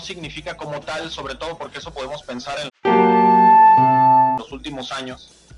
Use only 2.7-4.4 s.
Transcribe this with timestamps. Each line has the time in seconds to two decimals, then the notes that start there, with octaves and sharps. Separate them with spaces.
2.85 F#3 A#3 G4 A5
3.77 C3